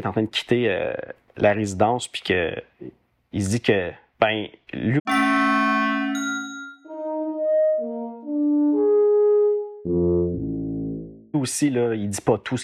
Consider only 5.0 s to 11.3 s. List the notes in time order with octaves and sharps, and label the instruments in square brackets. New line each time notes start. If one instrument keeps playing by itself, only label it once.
[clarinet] A3 [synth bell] C#4 F#5 B6
[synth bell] F6
[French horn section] D#4
D#5
A#3
D4
G#4
[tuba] F2
A1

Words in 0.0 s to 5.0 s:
est en train de quitter euh, la résidence, puis que il se dit que ben lui